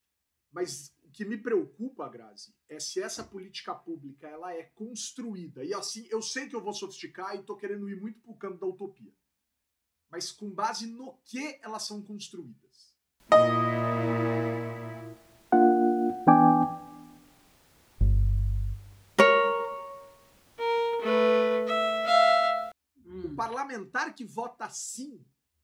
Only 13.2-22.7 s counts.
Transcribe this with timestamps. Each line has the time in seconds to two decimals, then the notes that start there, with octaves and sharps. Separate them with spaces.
13.32 A#2 E4 D#5
15.52 A#3 D4 F4 F#5
16.27 E3 B3 D4 G5 G#5 D6
18.01 G1
19.18 A#4 C#5
20.59 A#4
21.01 A3 B4
21.67 E5
22.06 E5 F5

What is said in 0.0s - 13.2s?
Mas o que me preocupa, Grazi, é se essa política pública ela é construída. E assim, eu sei que eu vou sofisticar e estou querendo ir muito para o campo da utopia. Mas com base no que elas são construídas.